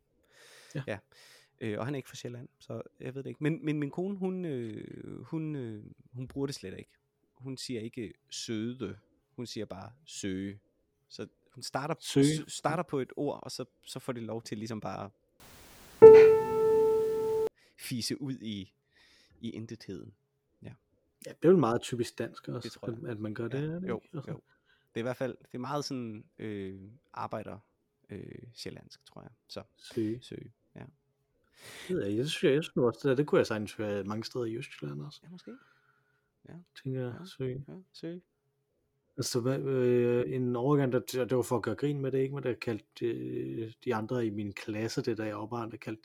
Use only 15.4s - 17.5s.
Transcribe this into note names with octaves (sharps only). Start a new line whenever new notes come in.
A4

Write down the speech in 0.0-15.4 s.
Ja. ja. Øh, og han er ikke fra Sjælland, så jeg ved det ikke. Men, men min kone, hun, øh, hun, øh, hun bruger det slet ikke. Hun siger ikke søde. Hun siger bare søge. Så hun starter, Søge. starter på et ord, og så, så får det lov til ligesom bare